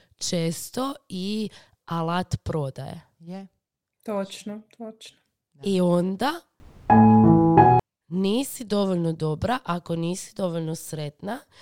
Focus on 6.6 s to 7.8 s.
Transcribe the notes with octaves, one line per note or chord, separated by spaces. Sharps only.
A2 G#5
E3
B2 G#5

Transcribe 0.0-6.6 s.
često i alat prodaje. Je. Točno, točno. I onda